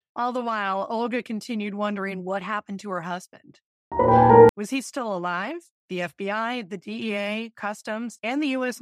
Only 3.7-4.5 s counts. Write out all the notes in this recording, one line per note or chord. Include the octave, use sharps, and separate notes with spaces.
A#5
A#2 B4 B5
G5
G#5
A5
A3 A#4 A#5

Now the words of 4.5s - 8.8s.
Was he still alive? The FBI, the DEA, Customs, and the U.S.